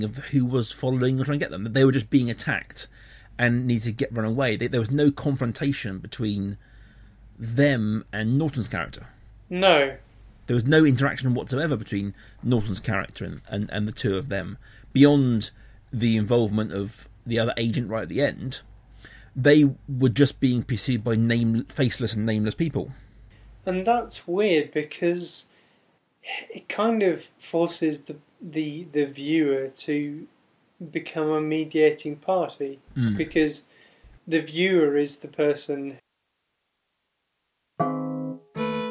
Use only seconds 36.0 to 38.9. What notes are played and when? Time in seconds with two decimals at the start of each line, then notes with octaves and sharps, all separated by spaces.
37.80 D#3 C4 G#4 B4 F5 G#5
38.56 D#2 A3 B4